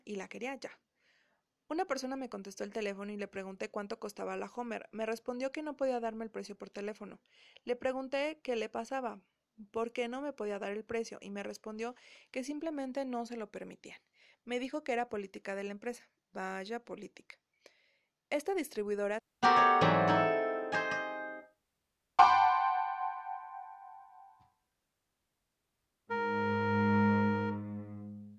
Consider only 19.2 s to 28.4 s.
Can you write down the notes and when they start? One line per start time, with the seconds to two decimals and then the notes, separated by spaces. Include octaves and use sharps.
19.43 B3 F#4 G4 A4 A#4 C5
19.56 C#5 D#5
19.81 G#2 E3 F#3 G3 C4
20.07 D#4 E4 A4
20.72 C5 D#5 G#5
20.91 D#5
22.19 F#5 G5 A5 B5 C6 D6
26.10 G#2 A#4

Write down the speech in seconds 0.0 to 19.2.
y la quería ya. Una persona me contestó el teléfono y le pregunté cuánto costaba la Homer. Me respondió que no podía darme el precio por teléfono. Le pregunté qué le pasaba, por qué no me podía dar el precio, y me respondió que simplemente no se lo permitían. Me dijo que era política de la empresa. Vaya política. Esta distribuidora